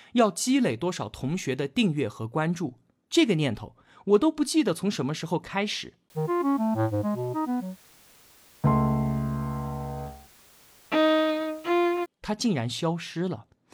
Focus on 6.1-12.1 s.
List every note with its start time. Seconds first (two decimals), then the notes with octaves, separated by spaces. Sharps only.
6.16 D#3
6.28 F4
6.43 C#4
6.58 A3
6.76 A2
6.92 G#2
7.03 G#3
7.16 B2
7.34 D#4
7.47 B3
7.62 F#3
8.64 C#2 A3 C6
10.91 D#4
11.64 F4